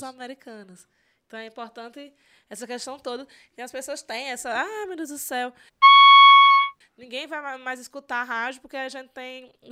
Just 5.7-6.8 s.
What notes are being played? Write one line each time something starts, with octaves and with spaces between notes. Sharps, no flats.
C#6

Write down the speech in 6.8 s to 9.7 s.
ninguém vai ma- mais escutar a rádio porque a gente tem.